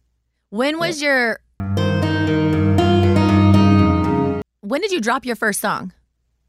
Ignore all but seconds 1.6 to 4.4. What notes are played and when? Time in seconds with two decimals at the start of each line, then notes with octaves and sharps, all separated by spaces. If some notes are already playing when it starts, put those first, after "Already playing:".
Already playing: G2
1.77 D#3 C5
2.02 G2 D#4
2.27 D#3
2.53 G2
2.78 G2 F4
3.03 G2
3.16 D#4
3.29 G2
3.54 C#3 D#4
3.79 F2
4.04 C#3